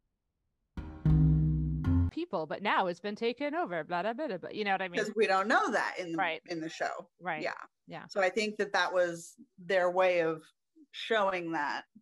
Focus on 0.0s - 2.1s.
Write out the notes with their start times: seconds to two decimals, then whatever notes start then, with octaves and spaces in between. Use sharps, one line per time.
0.77 D#2
1.05 C2 D#3 B3
1.84 F2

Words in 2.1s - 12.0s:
people, but now it's been taken over, blah, blah, blah, blah. You know what I mean? Because we don't know that in the Right. in the show. Right. Yeah. Yeah. So I think that that was their way of showing that.